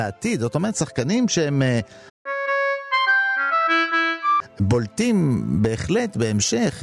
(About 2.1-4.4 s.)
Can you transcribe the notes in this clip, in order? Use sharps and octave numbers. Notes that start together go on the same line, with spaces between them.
C#5
C#5
C6
G5
C#4
E5
E4
E4
D6